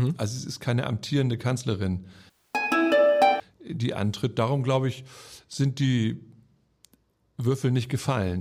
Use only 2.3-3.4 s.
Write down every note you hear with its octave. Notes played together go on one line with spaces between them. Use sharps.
G#5
E4
D5
G5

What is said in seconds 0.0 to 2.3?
Also es ist keine amtierende Kanzlerin,